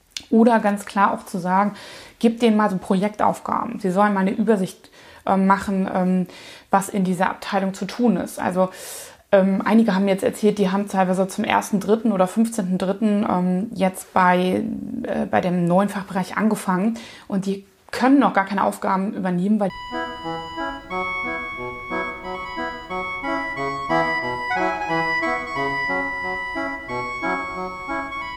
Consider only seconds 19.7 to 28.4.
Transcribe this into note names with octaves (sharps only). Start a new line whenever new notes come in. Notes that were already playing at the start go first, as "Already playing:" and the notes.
Already playing: B5
B3 E4
E3
C#4 E4
F#3 C#6
B3 E4
B2
F#3 B3 E4
F#3 B5
C#6
B5
B3 E4
F#3 C#6
C#4 E4 B5
C#3 C#6
E3 B3 E4 B5
B2 B5
F#5
F#3 E4 G#5
G#5
E3 B5
B3 E4 C#6
C#6
C#3 B5
F#3 C#4
F#3
C#4 E4
B2 C#6
F#3 C#4 E4
F#3
C#4 E4
C#6
B5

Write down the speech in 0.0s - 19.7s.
Oder ganz klar auch zu sagen, gib denen mal so Projektaufgaben. Sie sollen mal eine Übersicht äh, machen, ähm, was in dieser Abteilung zu tun ist. Also ähm, einige haben jetzt erzählt, die haben teilweise zum 1.3. oder 15.3. Ähm, jetzt bei, äh, bei dem neuen Fachbereich angefangen und die können noch gar keine Aufgaben übernehmen, weil